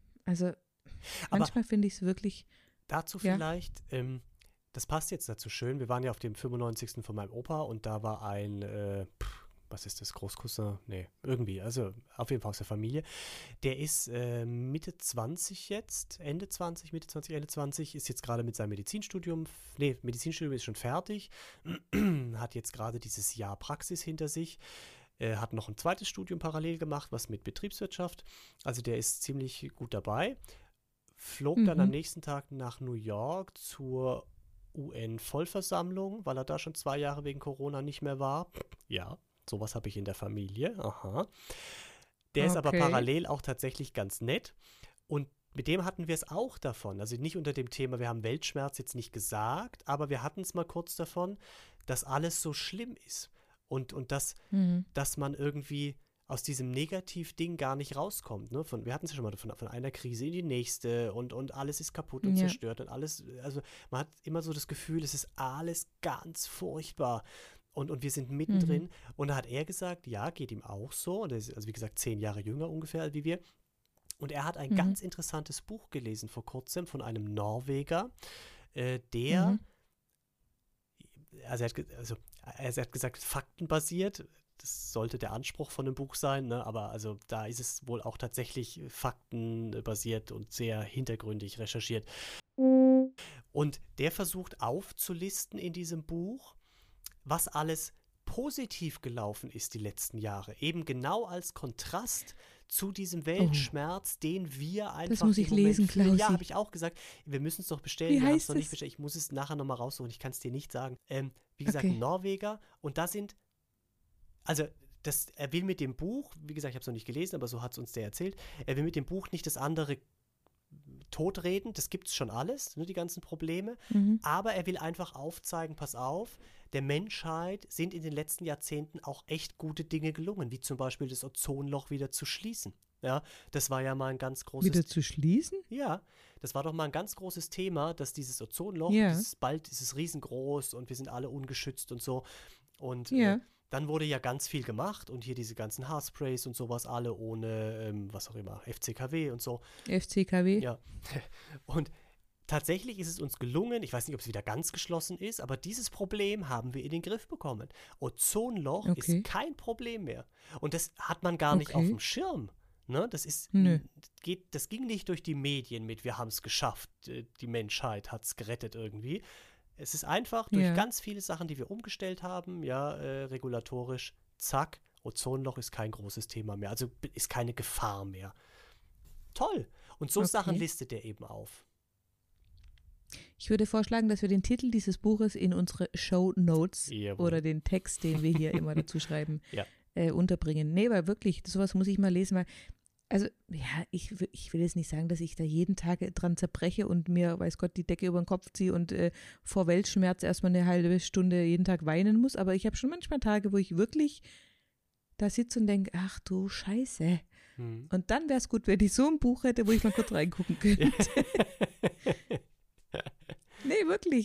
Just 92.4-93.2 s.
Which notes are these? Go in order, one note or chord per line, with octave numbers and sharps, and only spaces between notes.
C4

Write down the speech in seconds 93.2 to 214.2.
Und der versucht aufzulisten in diesem Buch, was alles positiv gelaufen ist die letzten Jahre. Eben genau als Kontrast zu diesem Weltschmerz, oh. den wir einfach. Das muss ich lesen, Klausi. Ja, habe ich auch gesagt. Wir müssen es doch bestellen. Wie wir heißt es nicht bestellt. Ich muss es nachher nochmal raussuchen. Ich kann es dir nicht sagen. Ähm, wie gesagt, okay. Norweger. Und da sind. Also, das, er will mit dem Buch, wie gesagt, ich habe es noch nicht gelesen, aber so hat es uns der erzählt, er will mit dem Buch nicht das andere totreden, das gibt es schon alles, ne, die ganzen Probleme. Mhm. Aber er will einfach aufzeigen, pass auf, der Menschheit sind in den letzten Jahrzehnten auch echt gute Dinge gelungen, wie zum Beispiel das Ozonloch wieder zu schließen. Ja, das war ja mal ein ganz großes Wieder zu schließen? Ja, das war doch mal ein ganz großes Thema, dass dieses Ozonloch, ja. dieses, bald ist es riesengroß und wir sind alle ungeschützt und so. Und ja. äh, dann wurde ja ganz viel gemacht und hier diese ganzen Haarsprays und sowas alle ohne, ähm, was auch immer, FCKW und so. FCKW? Ja. Und tatsächlich ist es uns gelungen, ich weiß nicht, ob es wieder ganz geschlossen ist, aber dieses Problem haben wir in den Griff bekommen. Ozonloch okay. ist kein Problem mehr. Und das hat man gar okay. nicht auf dem Schirm. Ne, das ist, Nö. geht, das ging nicht durch die Medien mit, wir haben es geschafft, äh, die Menschheit hat es gerettet irgendwie, es ist einfach durch ja. ganz viele Sachen, die wir umgestellt haben, ja, äh, regulatorisch, zack, Ozonloch ist kein großes Thema mehr, also ist keine Gefahr mehr. Toll. Und so okay. Sachen listet er eben auf. Ich würde vorschlagen, dass wir den Titel dieses Buches in unsere Show Notes Jawohl. oder den Text, den wir hier immer dazu schreiben, ja. äh, unterbringen. Nee, weil wirklich, sowas muss ich mal lesen, weil also ja, ich, ich will jetzt nicht sagen, dass ich da jeden Tag dran zerbreche und mir, weiß Gott, die Decke über den Kopf ziehe und äh, vor Weltschmerz erstmal eine halbe Stunde jeden Tag weinen muss, aber ich habe schon manchmal Tage, wo ich wirklich da sitze und denke, ach du Scheiße. Hm. Und dann wäre es gut, wenn ich so ein Buch hätte, wo ich mal kurz reingucken könnte. nee, wirklich.